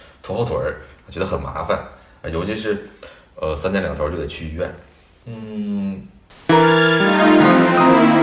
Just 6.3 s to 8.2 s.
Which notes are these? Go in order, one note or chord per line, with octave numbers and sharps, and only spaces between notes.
E3 E4 A#4 F6 G#6 A6
G3 A3 D#4 F4
E3 F3 C4
D#3 A#3 E4 A#5 D#6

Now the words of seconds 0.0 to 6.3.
拖后腿儿，觉得很麻烦。尤其是呃三天两头就得去医院。嗯，